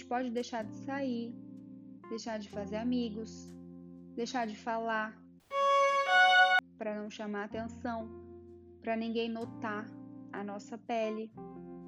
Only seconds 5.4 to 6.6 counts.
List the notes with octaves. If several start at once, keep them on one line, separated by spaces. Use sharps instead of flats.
C#5
F#5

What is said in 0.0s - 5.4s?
pode deixar de sair, deixar de fazer amigos, deixar de falar